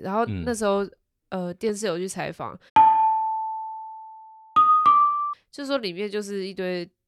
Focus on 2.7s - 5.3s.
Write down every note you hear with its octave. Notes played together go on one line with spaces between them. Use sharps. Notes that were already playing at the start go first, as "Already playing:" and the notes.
A5
D#6
D6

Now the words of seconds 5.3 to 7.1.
就是说里面就是一堆